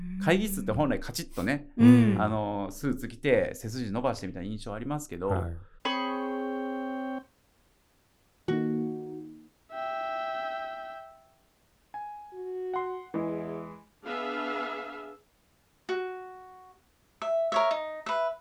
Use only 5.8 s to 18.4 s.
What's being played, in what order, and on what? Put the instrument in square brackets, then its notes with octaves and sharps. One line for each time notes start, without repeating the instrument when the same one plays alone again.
[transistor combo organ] C4 C#5 G5 [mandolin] G#4 B5 C#6
[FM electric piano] D#3 A#3 D#4 [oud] F#4
[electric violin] E5 G5
[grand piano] G#5
[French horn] F#4
[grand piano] F#5 C6
[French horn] E2 [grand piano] E3 G#3
[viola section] B3 D4 G#4 B4 E5 F5
[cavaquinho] F#4
E5
A#4 C#5 E5
D#4
B4 E5